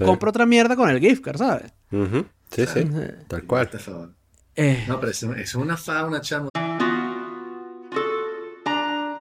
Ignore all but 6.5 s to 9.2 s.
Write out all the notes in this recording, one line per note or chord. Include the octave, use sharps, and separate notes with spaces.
E3
B3 F4 F#4
F4 F#4 A4
D4 A#5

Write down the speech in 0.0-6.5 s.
compra otra mierda con el gift card, ¿sabes? Ujú. Sí, sí. Tal cual. Por favor. Eh, No, pero eso, eso es una fauna, chamo.